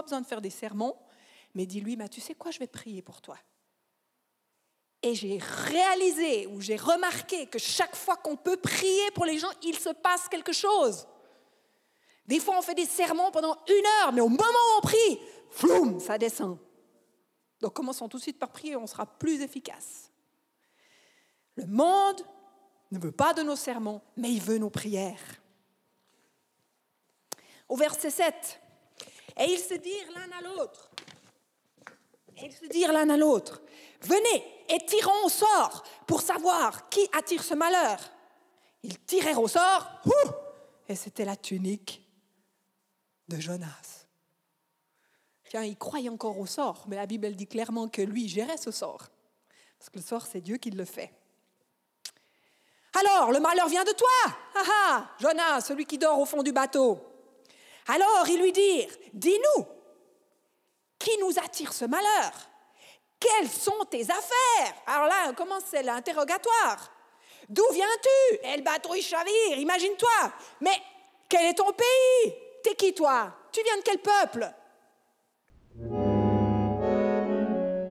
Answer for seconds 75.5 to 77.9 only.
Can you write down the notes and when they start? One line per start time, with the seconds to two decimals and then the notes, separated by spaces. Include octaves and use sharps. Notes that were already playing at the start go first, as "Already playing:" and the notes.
75.72 D2 A#2
75.89 D2 G#2 G3 B3 G#4
76.79 G#3 B3 F#4 A4 C#5 D#5
77.21 G#3 A3 C#4 F#4
77.46 F#3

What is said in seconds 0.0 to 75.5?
besoin de faire des sermons, mais dis-lui bah, Tu sais quoi, je vais prier pour toi. Et j'ai réalisé ou j'ai remarqué que chaque fois qu'on peut prier pour les gens, il se passe quelque chose. Des fois, on fait des sermons pendant une heure, mais au moment où on prie, floum, ça descend. Donc commençons tout de suite par prier, on sera plus efficace. Le monde ne veut pas de nos sermons, mais il veut nos prières. Au verset 7, et ils se dirent l'un à l'autre, ils se dirent l'un à l'autre, venez et tirons au sort pour savoir qui attire ce malheur. Ils tirèrent au sort, et c'était la tunique de Jonas. Tiens, il croyait encore au sort, mais la Bible dit clairement que lui gérait ce sort. Parce que le sort, c'est Dieu qui le fait. Alors, le malheur vient de toi, ah ah, Jonas, celui qui dort au fond du bateau. Alors, ils lui dirent, dis-nous, qui nous attire ce malheur? Quelles sont tes affaires? Alors là, comment c'est l'interrogatoire D'où viens-tu? Et le bateau, il chavire, imagine-toi. Mais quel est ton pays? T'es qui toi? Tu viens de quel peuple?